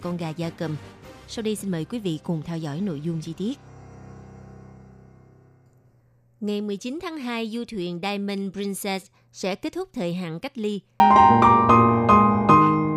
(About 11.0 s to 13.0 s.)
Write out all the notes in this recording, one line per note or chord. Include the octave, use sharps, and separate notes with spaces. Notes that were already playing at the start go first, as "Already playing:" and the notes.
Already playing: G#3 G5 A#5
C6
G5 A#5
A#2
A#5 D6
A#2 C6 D#6
G#3 C6 D#6
D#3 C6 D#6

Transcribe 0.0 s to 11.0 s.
con gà gia cầm. Sau đây xin mời quý vị cùng theo dõi nội dung chi tiết. Ngày 19 tháng 2, du thuyền Diamond Princess sẽ kết thúc thời hạn cách ly.